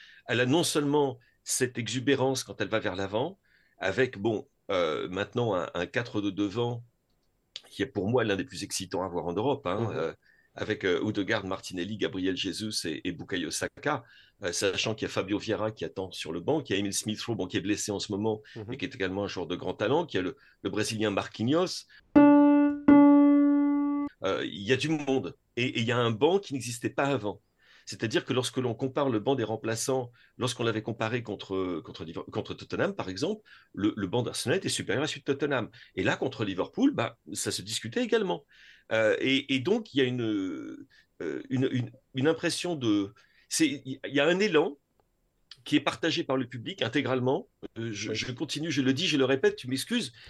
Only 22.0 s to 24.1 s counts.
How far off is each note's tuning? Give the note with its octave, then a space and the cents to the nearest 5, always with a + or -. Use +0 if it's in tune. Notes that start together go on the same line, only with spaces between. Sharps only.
D4 -25
D4 -40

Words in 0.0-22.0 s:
Elle a non seulement cette exubérance quand elle va vers l'avant, avec bon euh, maintenant un, 4 de devant qui est pour moi l'un des plus excitants à voir en Europe. Hein, mmh. euh, avec euh, Odegaard, Martinelli, Gabriel Jesus et, et Bukayo Saka, euh, sachant qu'il y a Fabio Vieira qui attend sur le banc, qu'il y a Emile bon, qui est blessé en ce moment, mhm. mais qui est également un joueur de grand talent, qu'il y a le, Brésilien Marquinhos,